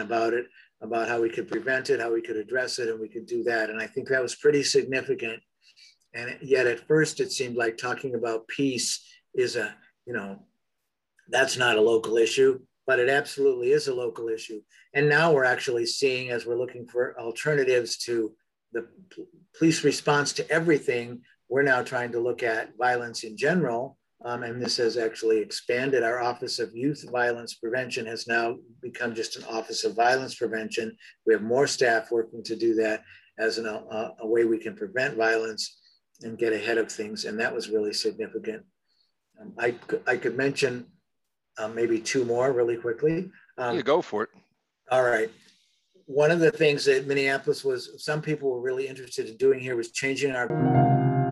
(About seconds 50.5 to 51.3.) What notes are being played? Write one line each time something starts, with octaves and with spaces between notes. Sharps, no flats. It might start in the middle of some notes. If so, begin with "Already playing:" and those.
Already playing: D#3 F3 F5
C3
F#5
C#2 F5
F3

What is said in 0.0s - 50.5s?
about it, about how we could prevent it, how we could address it, and we could do that. And I think that was pretty significant. And yet at first it seemed like talking about peace is a, you know, that's not a local issue, but it absolutely is a local issue. And now we're actually seeing, as we're looking for alternatives to the police response to everything, we're now trying to look at violence in general um, and this has actually expanded. Our Office of Youth Violence Prevention has now become just an Office of Violence Prevention. We have more staff working to do that as an, a, a way we can prevent violence and get ahead of things. And that was really significant. Um, I, I could mention um, maybe two more really quickly. Um, yeah, go for it. All right. One of the things that Minneapolis was, some people were really interested in doing here was changing our